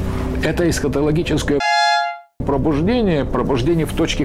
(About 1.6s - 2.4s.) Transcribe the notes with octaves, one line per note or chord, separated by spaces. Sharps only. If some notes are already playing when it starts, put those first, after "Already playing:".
Already playing: F5 G#5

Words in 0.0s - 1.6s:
это эсхатологическое